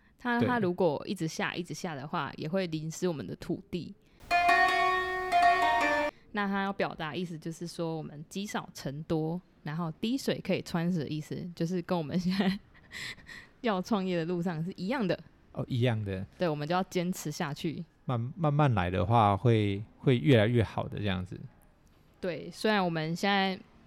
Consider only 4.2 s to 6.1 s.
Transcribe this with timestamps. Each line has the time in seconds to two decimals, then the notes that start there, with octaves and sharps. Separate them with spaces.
4.31 F4
4.49 F#4
4.68 F#4
5.32 F4
5.42 F#4
5.62 D#4
5.81 D4